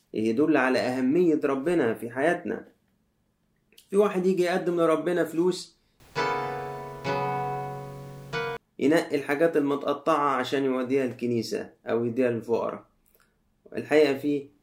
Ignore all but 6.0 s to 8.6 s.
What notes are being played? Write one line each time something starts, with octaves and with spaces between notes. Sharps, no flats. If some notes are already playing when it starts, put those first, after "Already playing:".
C#3 A#3 B3 E4 A4 A5
C#3 F#3 B3
A#3 B4 F#5